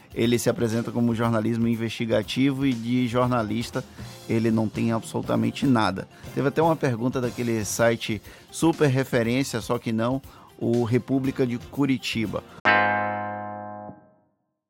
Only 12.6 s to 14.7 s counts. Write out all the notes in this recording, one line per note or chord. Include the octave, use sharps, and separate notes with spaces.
G#2 C4 F4 A4 B4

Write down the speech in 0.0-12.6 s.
Ele se apresenta como jornalismo investigativo e de jornalista ele não tem absolutamente nada. Teve até uma pergunta daquele site super referência, só que não, o República de Curitiba.